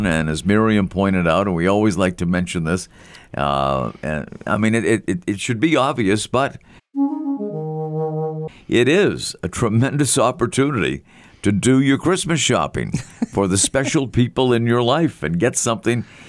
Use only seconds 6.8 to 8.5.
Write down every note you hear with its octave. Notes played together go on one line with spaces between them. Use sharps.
C#4
D#4
C#4
G#3
D#3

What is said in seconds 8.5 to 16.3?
it is a tremendous opportunity to do your Christmas shopping for the special people in your life and get something